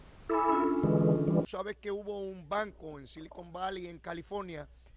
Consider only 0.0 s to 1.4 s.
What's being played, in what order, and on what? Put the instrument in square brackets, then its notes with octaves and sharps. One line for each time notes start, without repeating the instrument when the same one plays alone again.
[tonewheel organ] E4 A4 [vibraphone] G#5 B5 D6
[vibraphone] C#4 D4 F4
[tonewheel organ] D3 E3 G#3
E3 G3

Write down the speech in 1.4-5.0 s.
sabes que hubo un banco en Silicon Valley, en California,